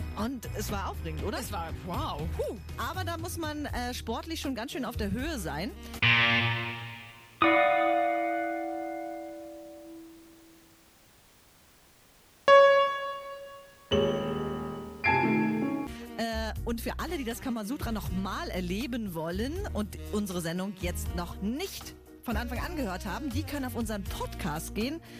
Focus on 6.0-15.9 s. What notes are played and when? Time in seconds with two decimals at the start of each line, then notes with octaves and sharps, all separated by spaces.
6.03 A#2
7.42 E4 D5 F5 F#5 D#6
12.48 C#5
13.91 D#1 G#3 C#5 F#7
15.04 C3 G#5 A5 G#6 C7 D7
15.23 D#3 A3
15.62 C#4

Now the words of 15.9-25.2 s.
Äh, und für alle, die das Kamasutra noch mal erleben wollen und unsere Sendung jetzt noch nicht von Anfang an gehört haben, die können auf unseren Podcast gehen.